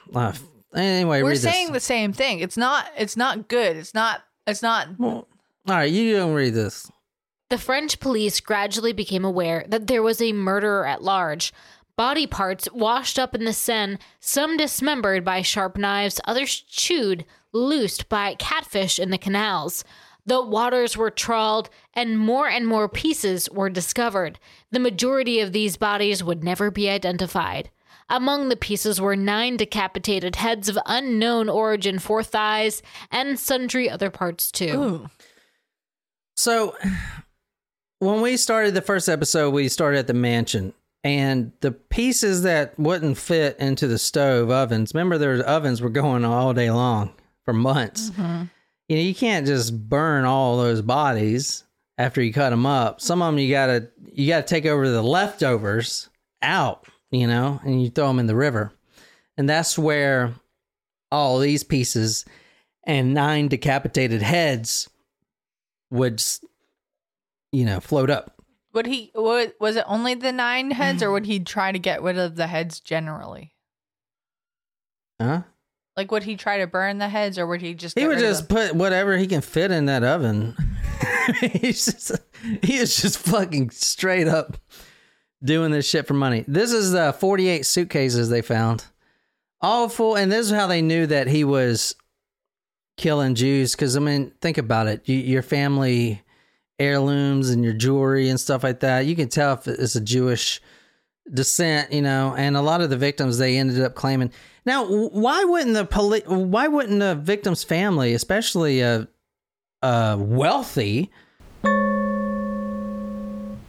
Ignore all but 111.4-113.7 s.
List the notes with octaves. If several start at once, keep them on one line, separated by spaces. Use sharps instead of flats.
G#3 C5 C#5 C#6 A6